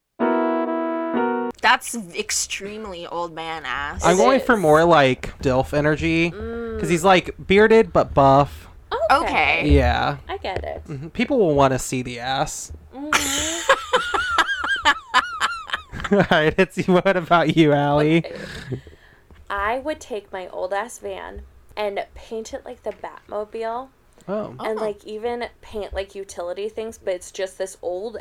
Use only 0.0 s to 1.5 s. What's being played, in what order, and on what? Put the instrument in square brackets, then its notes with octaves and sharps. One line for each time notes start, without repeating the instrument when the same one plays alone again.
[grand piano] B3 F#4 A#4 [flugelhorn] E4
[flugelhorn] E4
[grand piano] B3 F#4 A#4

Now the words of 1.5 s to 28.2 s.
That's extremely old man ass. I'm going for more like Dilf energy because he's like bearded but buff. Okay. Yeah, I get it. Mhm. people will want to see the ass. Mhm. All right, it's what about you, Allie? I would take my old ass van and paint it like the Batmobile. Oh, and Oh. like even paint like utility things, but it's just this old